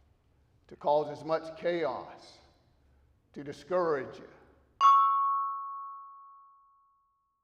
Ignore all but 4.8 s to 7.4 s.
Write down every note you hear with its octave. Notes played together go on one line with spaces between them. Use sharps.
C#6 E6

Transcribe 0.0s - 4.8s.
to cause as much chaos, to discourage you,